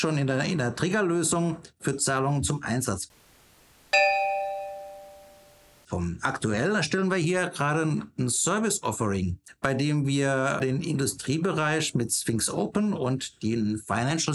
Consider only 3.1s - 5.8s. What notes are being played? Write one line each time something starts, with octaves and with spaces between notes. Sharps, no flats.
D5 G5 D#7 E7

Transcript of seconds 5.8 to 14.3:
kommen. Aktuell erstellen wir hier gerade ein Service-Offering, bei dem wir den Industriebereich mit Sphinx Open und den Financial